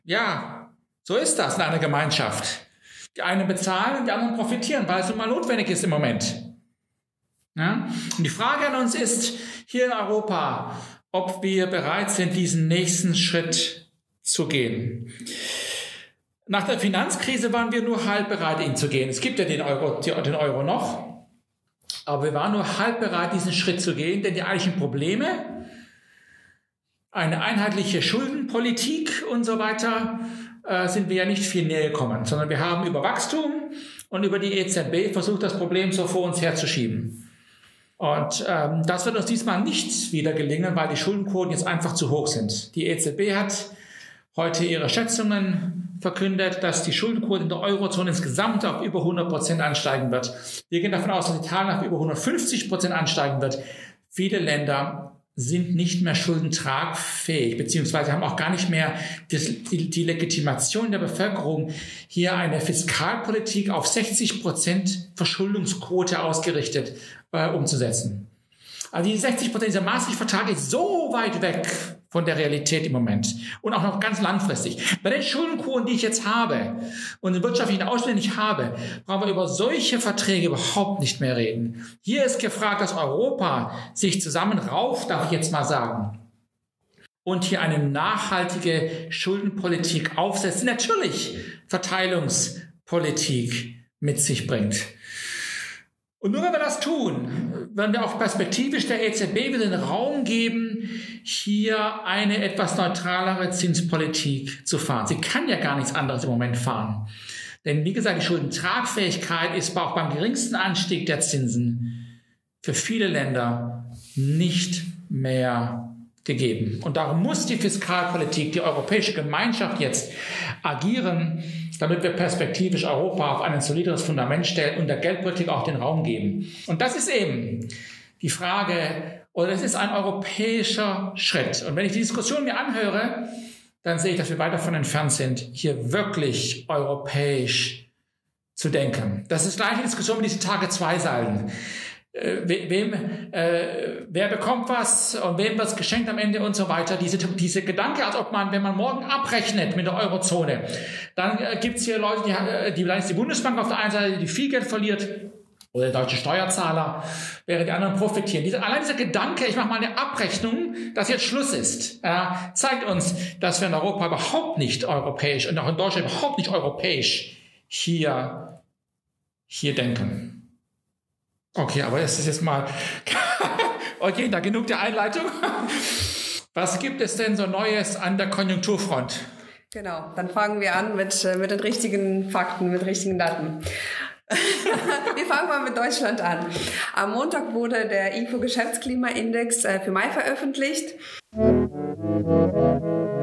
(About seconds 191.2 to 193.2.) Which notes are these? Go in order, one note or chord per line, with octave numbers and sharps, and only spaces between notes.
E2 B2 A3
F#3
G#3
F#2 D3
G#2 E3
F#2 E3 G#3
G#3
F#3
E2 C#3 E3 G#3
G#3
A2 E3 G#3
C#3 E3